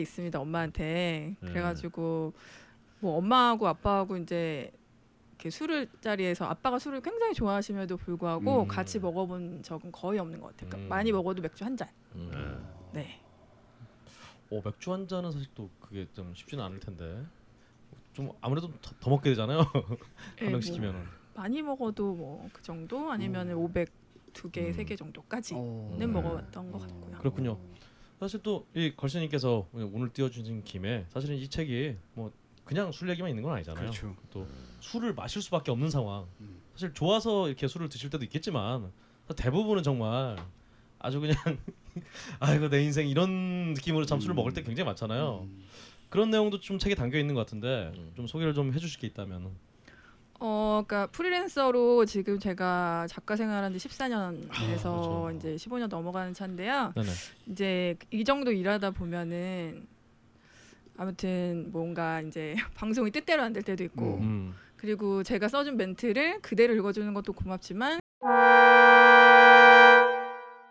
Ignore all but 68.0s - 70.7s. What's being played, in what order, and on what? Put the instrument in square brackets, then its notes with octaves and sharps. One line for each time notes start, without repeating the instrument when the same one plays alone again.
[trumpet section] A#3 B4 G5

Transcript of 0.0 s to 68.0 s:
있습니다 엄마한테 네. 그래가지고 뭐 엄마하고 아빠하고 이제 이렇게 술을 자리에서 아빠가 술을 굉장히 좋아하심에도 불구하고 음. 같이 먹어본 적은 거의 없는 것 같아요. 그러니까 음. 많이 먹어도 맥주 한 잔. 음. 네. 어 맥주 한 잔은 사실 또 그게 좀 쉽지는 않을 텐데 좀 아무래도 더, 더 먹게 되잖아요 네, 한명뭐 시키면은 많이 먹어도 뭐그 정도 아니면은 500두 개, 음. 세개 정도까지는 어. 먹어봤던 것 같고요. 그렇군요. 사실 또이 걸신님께서 오늘 띄워주신 김에 사실은 이 책이 뭐 그냥 술 얘기만 있는 건 아니잖아요. 그렇죠. 또 술을 마실 수밖에 없는 상황. 음. 사실 좋아서 이렇게 술을 드실 때도 있겠지만 대부분은 정말 아주 그냥 아이고 내 인생 이런 느낌으로 참 술을 음. 먹을 때 굉장히 많잖아요. 음. 그런 내용도 좀 책에 담겨 있는 것 같은데 음. 좀 소개를 좀 해주실 게 있다면. 어, 그러니까 프리랜서로 지금 제가 작가 생활한 지 14년 아, 돼서 그렇죠. 이제 15년 넘어가는 차인데요. 네네. 이제 이 정도 일하다 보면은 아무튼 뭔가 이제 방송이 뜻대로 안될 때도 있고 음. 음. 그리고 제가 써준 멘트를 그대로 읽어주는 것도 고맙지만